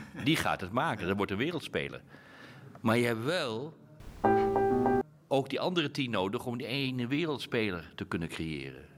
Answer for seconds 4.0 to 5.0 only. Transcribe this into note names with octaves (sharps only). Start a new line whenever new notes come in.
A2 G4
A2
G4
B2
G4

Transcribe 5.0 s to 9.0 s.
ook die andere tien nodig om die ene wereldspeler te kunnen creëren.